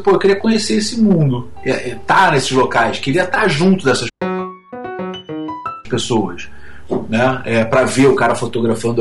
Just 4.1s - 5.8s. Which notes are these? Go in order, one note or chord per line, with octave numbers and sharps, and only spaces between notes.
F#3
C#6
B3
F#4
F#3
F#7
D#3
B5
E6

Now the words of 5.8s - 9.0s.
pessoas. Né, é, para ver o cara fotografando